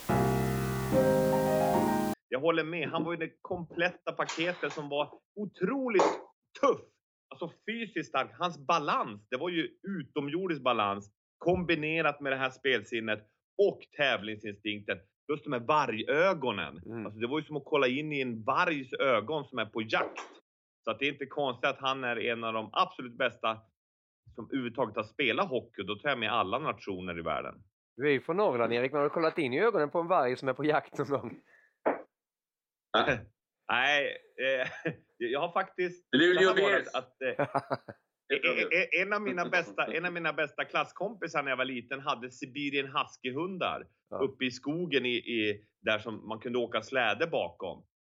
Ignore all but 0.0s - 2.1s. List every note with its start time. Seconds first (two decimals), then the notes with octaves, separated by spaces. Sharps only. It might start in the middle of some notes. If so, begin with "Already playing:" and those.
0.09 C2 A#2 G3 F5 G#5
0.91 G#2 D#3 G3 C4 D#4
1.32 G5 A#5
1.46 D#5 G5
1.60 F5 G#5
1.73 A#2 G#3 D#4 G5 A#5
1.87 G5 A#5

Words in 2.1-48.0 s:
jag håller med, han var ju det kompletta paketet som var otroligt tuff. Alltså fysiskt stark. Hans balans, det var ju utomjordisk balans kombinerat med det här spelsinnet och tävlingsinstinkten. Plus de här vargögonen. Mm. Alltså det var ju som att kolla in i en vargs ögon som är på jakt. Så att det är inte konstigt att han är en av de absolut bästa som överhuvudtaget har spelat hockey. Då tar jag med alla nationer i världen. Du är ju från Norrland Erik, men har du kollat in i ögonen på en varg som är på jakt någon gång? Nej, eh, jag har faktiskt... Luleå Bears. Att, eh, E- e- En av, mina bästa, en av mina bästa klasskompisar när jag var liten hade Sibirien Husky-hundar Ja. uppe i skogen i, i, där som man kunde åka släde bakom.